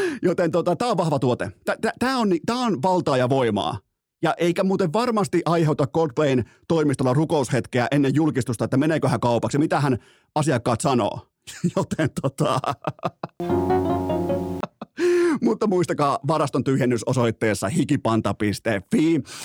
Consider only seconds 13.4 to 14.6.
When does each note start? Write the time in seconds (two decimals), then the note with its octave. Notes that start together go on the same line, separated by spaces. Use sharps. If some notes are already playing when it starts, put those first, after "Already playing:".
Already playing: F3
13.49 F#2 F4
13.69 F#2 F#4
13.85 E4
13.89 F#2 F4
14.09 F3 D#4
14.29 F#2 C#4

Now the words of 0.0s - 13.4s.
Joten tota, tämä on vahva tuote. Tämä on, tää on valtaa ja voimaa. Ja eikä muuten varmasti aiheuta Coldplayn toimistolla rukoushetkeä ennen julkistusta, että meneekö hän kaupaksi, mitä hän asiakkaat sanoo. Joten tota...